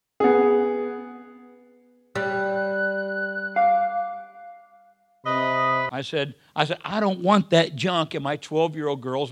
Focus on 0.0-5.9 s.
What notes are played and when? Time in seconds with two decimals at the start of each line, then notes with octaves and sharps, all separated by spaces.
0.20 B3 G#4
2.15 G3 F#6
3.56 F5 D6
5.25 C3 B4 D#5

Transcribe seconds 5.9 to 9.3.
I said, I said, I don't want that junk in my 12-year-old girls.